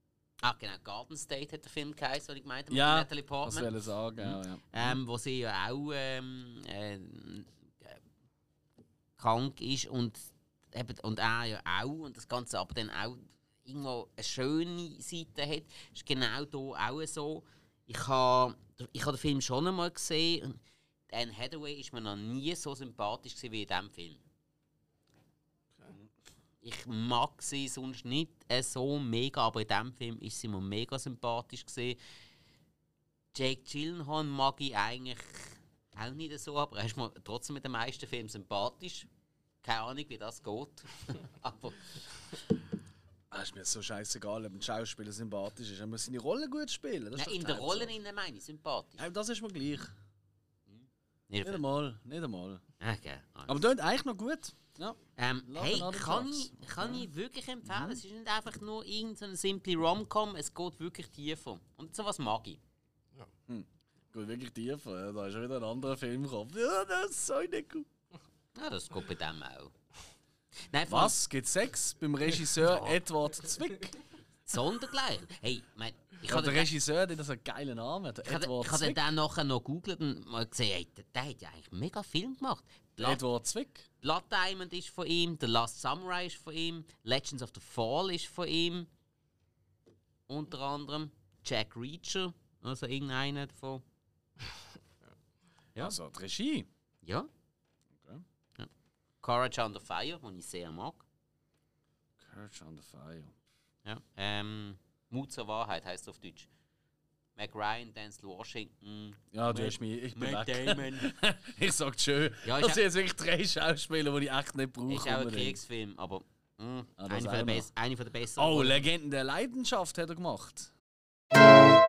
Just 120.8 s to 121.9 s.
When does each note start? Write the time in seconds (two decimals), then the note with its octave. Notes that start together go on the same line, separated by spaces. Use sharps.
121.34 A2 C#3 A#4 C5 E5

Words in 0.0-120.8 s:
Ah, genau, Garden State hat der Film geheißen, den ich gemeint habe, mit Ja, Natalie das Portman. will ich sagen. Ja, ja. Ähm, wo sie ja auch ähm, äh, äh, krank ist und, eben, und er ja auch. Und das Ganze aber dann auch irgendwo eine schöne Seite hat. Ist genau hier auch so. Ich habe ich ha den Film schon einmal gesehen. Und Anne Hathaway ist mir noch nie so sympathisch wie in diesem Film. Ich mag sie sonst nicht äh, so mega, aber in diesem Film ist sie mir mega sympathisch gewesen. Jake Gyllenhaal mag ich eigentlich auch nicht so, aber er ist mir trotzdem mit den meisten Filmen sympathisch. Keine Ahnung, wie das geht. aber Ah, ist mir so scheißegal, ob ein Schauspieler sympathisch ist. Er muss seine Rolle gut spielen. Das nein, in der Rolle Hauptsache. innen meine ich sympathisch. Ja, das ist mir gleich. Nicht Nicht einmal, nicht einmal. Okay. Aber tönt eigentlich noch gut. Ja. Ähm, hey, kann ich, kann ich wirklich empfehlen. Es ist nicht einfach nur irgendeine simple Rom-Com, es geht wirklich tiefer. Und sowas mag ich. Gut, wirklich tiefer. Ja, da ist schon wieder ein anderer Film gekommen. Ja, das ist so nicht gut. Ja, das geht bei dem auch. Nein, Was? Gibt Sex beim Regisseur Edward Zwick? Sondergleichen. Hey, mein, ich Ja, der den, Regisseur, der hat so einen geilen Namen. Der ich habe- Edward ich habe den nachher noch gegoogelt und mal gesehen, hey, der, der hat ja eigentlich mega Film gemacht. Blood, Edward Zwick. Blood Diamond ist von ihm, The Last Samurai ist von ihm, Legends of the Fall ist von ihm. Unter anderem Jack Reacher, also irgendeiner davon. Ja. Also, die Regie. Ja. Okay. ja. Courage Under Fire, den ich sehr mag. Courage Under Fire. Ja. Ähm, Mut zur Wahrheit heißt auf Deutsch. Mac Ryan, Denzel Washington. Ja, du hast mich. Ich bin Matt weg. Damon. ich sag's schön. Ja, das sind jetzt wirklich drei Schauspieler, die ich echt nicht brauche. ist auch ein. Kriegsfilm, aber mh, Ah, das eine, von auch der eine von der besseren. Oh. Legenden der Leidenschaft hat er gemacht.